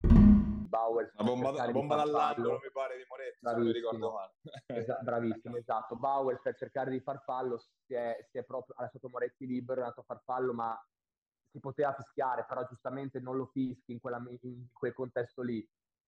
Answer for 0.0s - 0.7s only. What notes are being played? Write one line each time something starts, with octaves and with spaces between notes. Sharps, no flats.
G3
A3
G#3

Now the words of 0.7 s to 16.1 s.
Bauer la bomba, la bomba dall'angolo mi pare di Moretti, se non mi ricordo male. Esa, bravissimo, esatto. Bauer per cercare di far fallo si è, si è proprio, ha lasciato Moretti libero, è andato a far fallo, ma si poteva fischiare, però giustamente non lo fischi in, quella, in quel contesto lì.